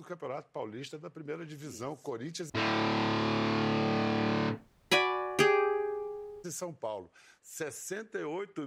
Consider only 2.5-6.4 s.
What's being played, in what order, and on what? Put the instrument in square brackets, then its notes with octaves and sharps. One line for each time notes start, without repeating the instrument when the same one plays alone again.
[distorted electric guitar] A2 D3
[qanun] F#4 D5 G#5 B5
G4 G#4